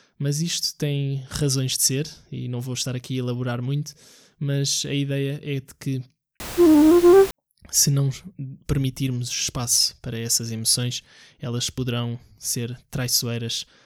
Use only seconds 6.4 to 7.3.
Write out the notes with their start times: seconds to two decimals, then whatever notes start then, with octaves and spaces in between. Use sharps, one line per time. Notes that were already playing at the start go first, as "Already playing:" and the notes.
6.58 F4
6.66 D#4
6.75 D4
6.82 D#4
6.91 F4
7.02 F4
7.13 G4